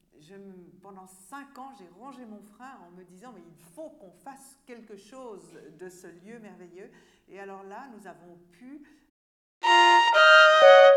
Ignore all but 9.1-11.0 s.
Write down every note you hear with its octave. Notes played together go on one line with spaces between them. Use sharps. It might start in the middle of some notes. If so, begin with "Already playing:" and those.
F4 A#5
D#5 F6 G6
C#5 F#5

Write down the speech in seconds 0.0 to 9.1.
pendant cinq ans, j'ai rongé mon frein en me disant mais il faut qu'on fasse quelque chose de ce lieu merveilleux. Et alors là, nous avons pu,